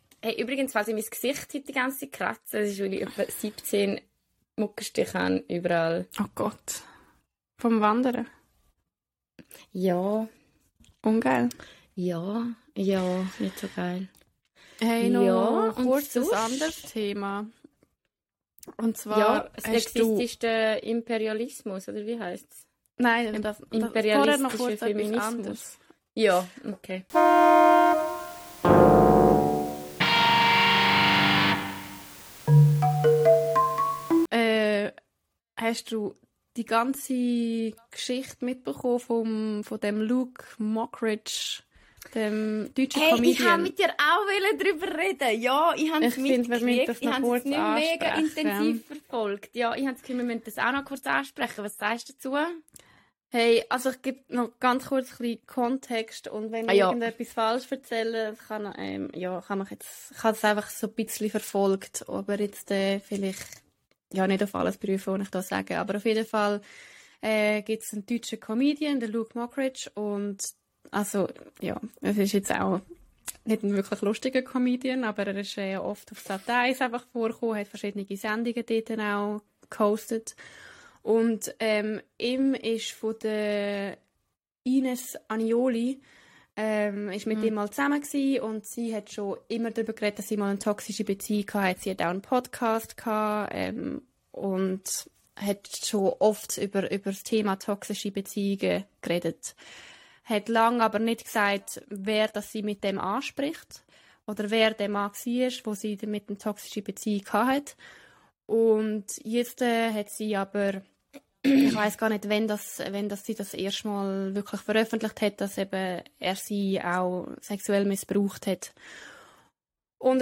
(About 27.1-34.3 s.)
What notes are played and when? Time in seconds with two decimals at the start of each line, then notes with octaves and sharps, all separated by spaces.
27.15 D#4 F4
28.65 G#1 D2 F3
30.01 G2 A#4
32.48 D3
32.82 F#5
33.04 A#4
33.25 E5
33.56 C6
33.78 C#6
34.10 E4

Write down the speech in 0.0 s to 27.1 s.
hey, übrigens, falls ich mein Gesicht heute die ganze Zeit kratze, das ist, weil ich etwa 17 Muckenstiche habe, überall. Oh Gott. Vom Wandern. Ja, Ungeil. ja, ja, nicht so geil. Hey, noch Ja, kurz ein anderes Thema. Und zwar ja, hast du... sexistischer Imperialismus, oder wie heißt's? Nein, das, Imperialistischer Feminismus. Ja, okay.